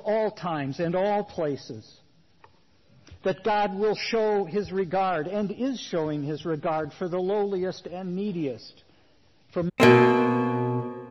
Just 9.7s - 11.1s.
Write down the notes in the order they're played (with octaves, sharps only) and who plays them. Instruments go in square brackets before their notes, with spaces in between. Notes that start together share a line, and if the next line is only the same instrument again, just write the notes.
[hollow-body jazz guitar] B2 A#3 C4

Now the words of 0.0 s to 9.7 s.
all times and all places. that God will show his regard and is showing his regard for the lowliest and neediest. From